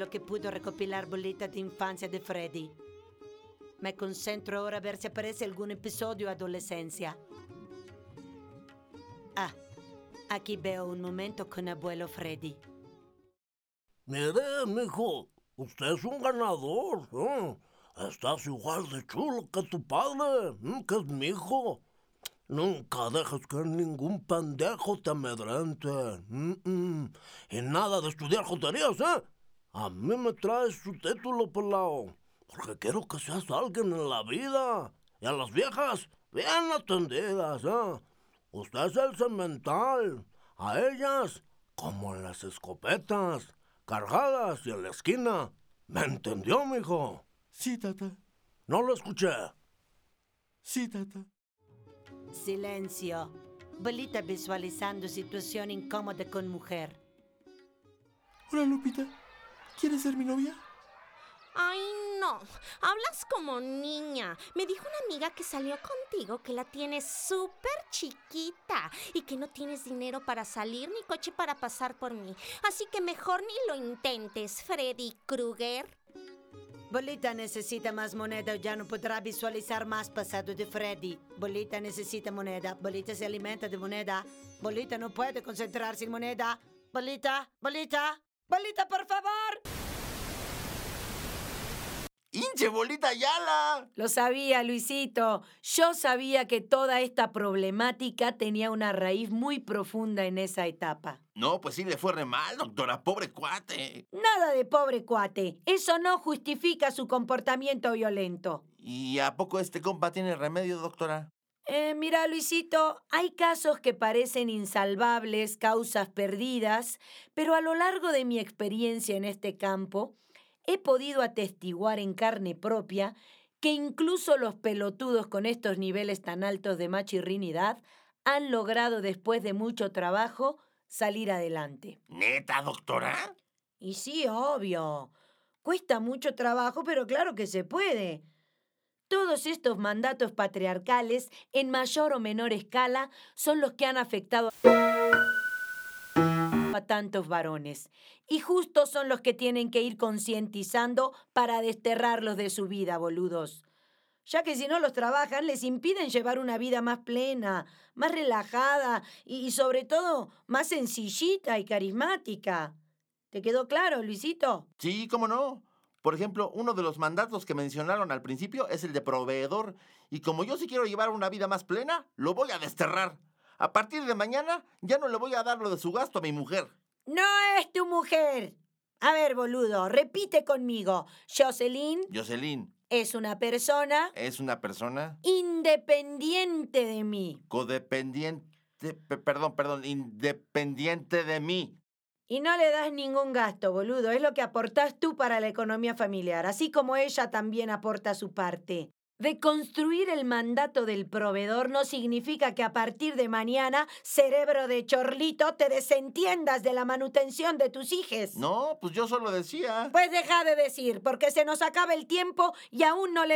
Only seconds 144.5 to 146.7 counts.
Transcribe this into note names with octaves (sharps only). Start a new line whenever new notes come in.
A#3 A#4 E5
F#6
E3
D#2